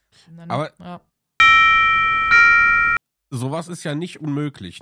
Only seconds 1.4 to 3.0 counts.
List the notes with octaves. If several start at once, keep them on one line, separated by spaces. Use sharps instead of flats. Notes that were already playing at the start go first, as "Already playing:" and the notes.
Already playing: E6 A#6 D7 G7
F6 A#6 D7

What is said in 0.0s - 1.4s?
Dann, Aber ja